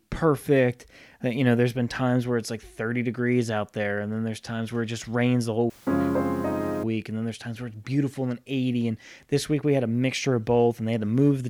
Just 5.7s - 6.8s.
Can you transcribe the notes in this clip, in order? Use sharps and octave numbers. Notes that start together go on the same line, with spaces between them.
F#2 C#3 F3 G#3 C#4 G#4
C4 C5
D#4 D#5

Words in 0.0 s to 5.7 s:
perfect. Uh, You know, there's been times where it's like 30 degrees out there, and then there's times where it just rains the whole